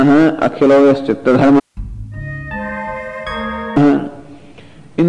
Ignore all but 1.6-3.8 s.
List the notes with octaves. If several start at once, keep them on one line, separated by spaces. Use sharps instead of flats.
G#1 A#2
C#2 D#4 D#5
G#3 C5 A5
D2
D2 A3 A#4 D#5 C#6 G#6